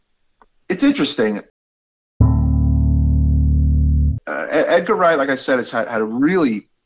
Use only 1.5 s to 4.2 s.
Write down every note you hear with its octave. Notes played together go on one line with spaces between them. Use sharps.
D1 A2 C4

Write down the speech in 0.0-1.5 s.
it's interesting.